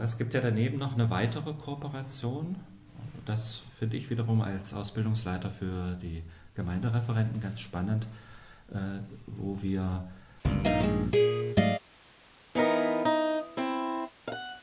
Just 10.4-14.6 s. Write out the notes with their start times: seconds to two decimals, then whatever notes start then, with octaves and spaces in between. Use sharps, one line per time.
10.45 G1 C#2 G2 A#2
10.65 A#1 G2 D#4 A#4 F5
10.80 D#3 G#3
11.13 A#2 G#4
11.57 G#2 F#3 A3 D5 D#5 F5
12.55 E3 B3 D#4 A#4
13.05 D#4
13.57 C4 E4
14.28 F5 F#5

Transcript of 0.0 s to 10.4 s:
es gibt ja daneben noch eine weitere Kooperation. Das finde ich wiederum als Ausbildungsleiter für die Gemeindereferenten ganz spannend, wo wir